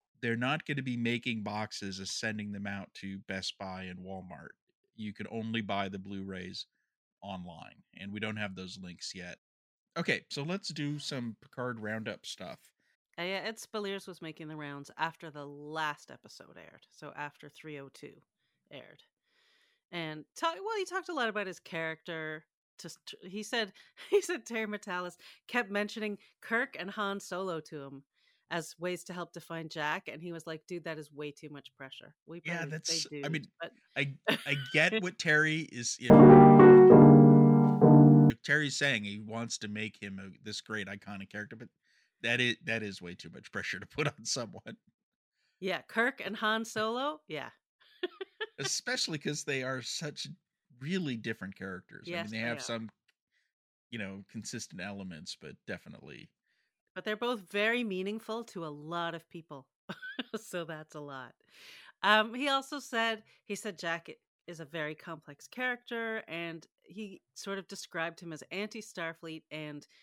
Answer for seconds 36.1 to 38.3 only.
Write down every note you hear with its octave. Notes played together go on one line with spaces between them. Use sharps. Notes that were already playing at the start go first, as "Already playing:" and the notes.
Already playing: D3 G3 A#3 D#4
F#4
G4
F#4
D3 G3 A#3 D#4 G#4
D3 G3 A#3 D#4